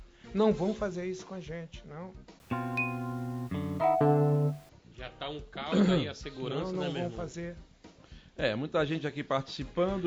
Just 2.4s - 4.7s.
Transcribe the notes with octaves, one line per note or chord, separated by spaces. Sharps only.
B2 C4 F4
D#7
F#2 D3
D#3 D#4 E4 E5 F#5
D3 C4 D4